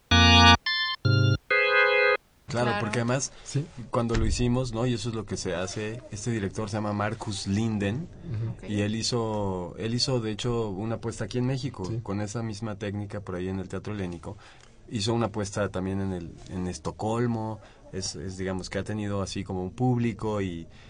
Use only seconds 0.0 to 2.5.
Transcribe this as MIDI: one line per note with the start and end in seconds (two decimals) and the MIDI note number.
0.11 0.55 41
0.11 0.55 58
0.11 0.55 80
0.11 0.55 82
0.11 0.55 86
0.11 0.55 90
0.66 0.94 84
0.66 0.94 93
1.05 1.35 44
1.05 1.35 48
1.05 1.35 89
1.51 2.15 68
1.51 2.15 71
1.51 2.15 72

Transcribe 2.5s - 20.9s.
Claro, porque además, Sí. cuando lo hicimos, ¿no? Y eso es lo que se hace. Este director se llama Marcus Linden. Y él hizo, él hizo de hecho una apuesta aquí en México, Sí. con esa misma técnica por ahí en el Teatro Helénico. Hizo una apuesta también en, el, en Estocolmo, es, es, digamos que ha tenido así como un público y,